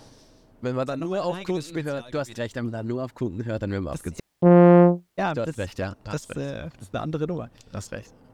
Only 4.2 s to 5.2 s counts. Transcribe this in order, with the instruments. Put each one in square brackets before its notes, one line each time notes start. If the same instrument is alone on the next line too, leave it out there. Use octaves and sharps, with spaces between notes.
[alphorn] F3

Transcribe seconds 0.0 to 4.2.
Wenn man dann nur auf Kunden hört, du hast recht, wenn man dann nur auf Kunden hört, dann wird man abgezogen.